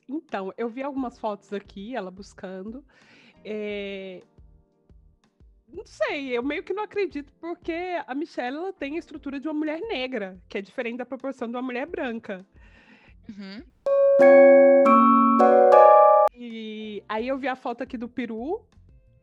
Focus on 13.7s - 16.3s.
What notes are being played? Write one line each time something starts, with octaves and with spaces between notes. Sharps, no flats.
C#5
C4 F4 C#5 G5 G#6 C#7
A#3 C#4 C#6 E6 D7
F#4 B4 C#5 D5 F#5
C5 D5 D#5 G#5 D6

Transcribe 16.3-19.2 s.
E aí eu vi a foto aqui do peru.